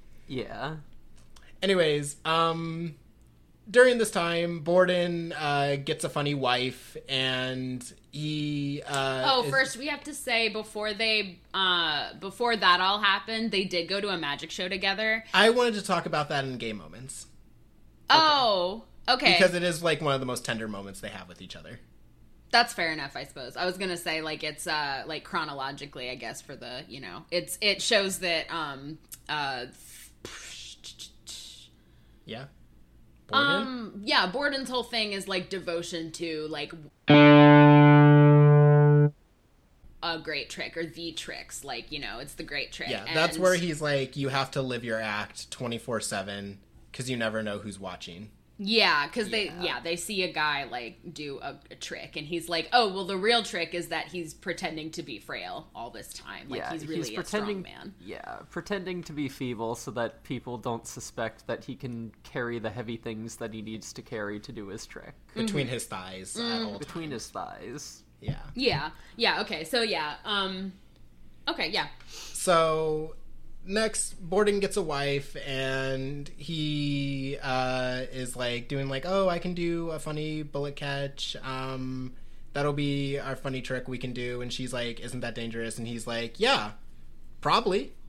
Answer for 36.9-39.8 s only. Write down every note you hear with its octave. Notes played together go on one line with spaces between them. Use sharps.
D3 D4